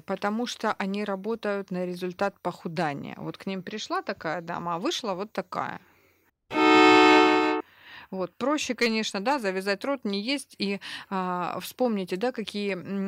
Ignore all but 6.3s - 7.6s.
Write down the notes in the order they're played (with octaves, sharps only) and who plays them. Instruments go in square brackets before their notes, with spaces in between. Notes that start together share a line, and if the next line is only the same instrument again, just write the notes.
[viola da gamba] D#4 F#4 A4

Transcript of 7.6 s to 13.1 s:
Вот. Проще, конечно, да, завязать рот, не есть. И а, вспомните, да, какие